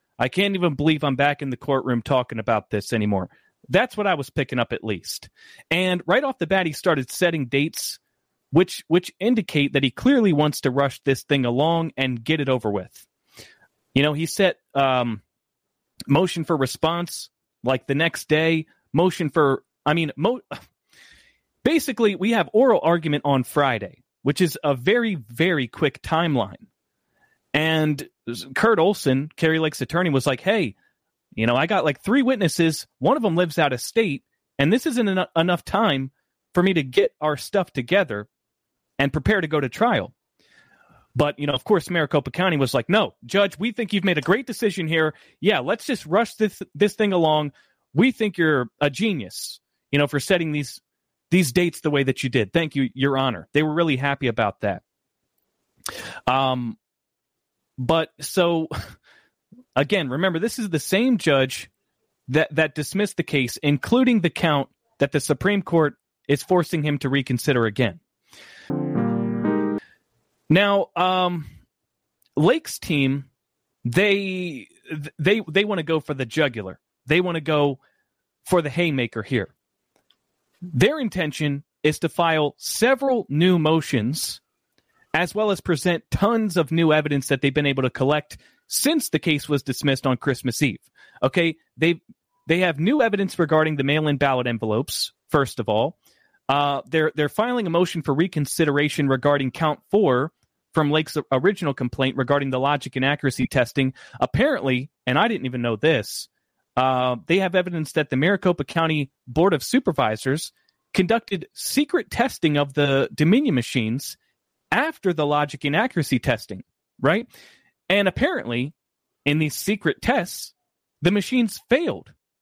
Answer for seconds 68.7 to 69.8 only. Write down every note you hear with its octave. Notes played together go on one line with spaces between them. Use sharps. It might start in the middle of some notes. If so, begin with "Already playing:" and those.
Already playing: D3 F3 C4
A#2 G3 A#3
G#3 D#4 G4 A#4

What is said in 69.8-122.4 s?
Now, um, Lake's team, they they they want to go for the jugular. They want to go for the haymaker here. Their intention is to file several new motions as well as present tons of new evidence that they've been able to collect since the case was dismissed on Christmas Eve. Okay, they they have new evidence regarding the mail-in ballot envelopes. First of all, uh, they're they're filing a motion for reconsideration regarding count four, from Lake's original complaint regarding the logic and accuracy testing. Apparently, and I didn't even know this, uh, they have evidence that the Maricopa County Board of Supervisors conducted secret testing of the Dominion machines after the logic and accuracy testing, right? And apparently, in these secret tests, the machines failed